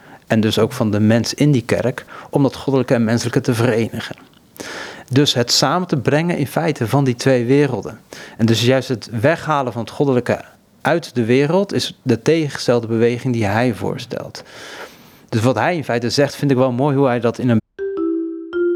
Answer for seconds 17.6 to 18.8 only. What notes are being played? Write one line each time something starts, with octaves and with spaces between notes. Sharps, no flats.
G4
E4
F4